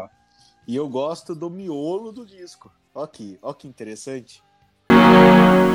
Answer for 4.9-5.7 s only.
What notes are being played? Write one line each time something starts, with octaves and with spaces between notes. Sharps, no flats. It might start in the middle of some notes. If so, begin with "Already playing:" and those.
Already playing: D#3 F#3 A#3 C#4